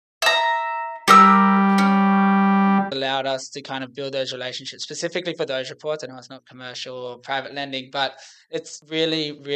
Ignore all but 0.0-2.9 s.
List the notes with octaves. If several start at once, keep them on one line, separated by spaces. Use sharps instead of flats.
E5 A#5
G3 G4 A#4 E6
C#4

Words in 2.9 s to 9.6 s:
allowed us to kind of build those relationships specifically for those reports. I know it's not commercial or private lending, but it's really,